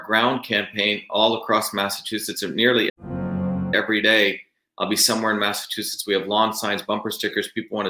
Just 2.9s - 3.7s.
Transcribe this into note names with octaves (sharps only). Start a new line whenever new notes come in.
F#1 F2 F3 F#3 C4